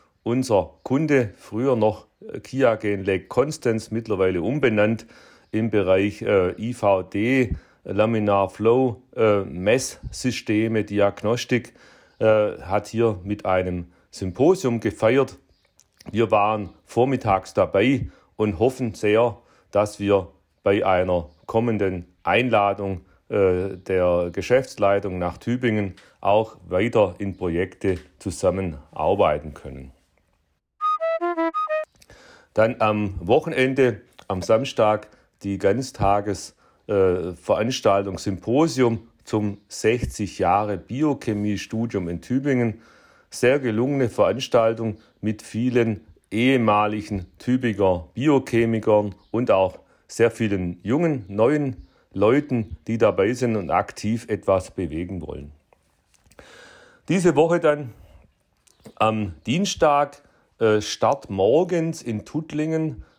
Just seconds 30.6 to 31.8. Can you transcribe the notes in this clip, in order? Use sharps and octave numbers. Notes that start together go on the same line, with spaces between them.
D#6
E5
F4
E4
D#6
D#5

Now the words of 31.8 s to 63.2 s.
Dann am Wochenende, am Samstag, die Ganztagesveranstaltung Symposium zum 60 Jahre Biochemie-Studium in Tübingen. Sehr gelungene Veranstaltung mit vielen ehemaligen Tübinger Biochemikern und auch sehr vielen jungen, neuen Leuten, die dabei sind und aktiv etwas bewegen wollen. Diese Woche dann am Dienstag äh, Start morgens in Tuttlingen,